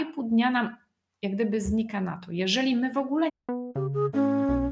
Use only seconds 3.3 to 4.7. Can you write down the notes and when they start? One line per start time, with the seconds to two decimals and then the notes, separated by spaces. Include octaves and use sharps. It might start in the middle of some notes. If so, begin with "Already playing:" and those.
3.49 B3
3.76 C#3 G4
3.93 G#4
4.13 A2 C#4
4.49 B1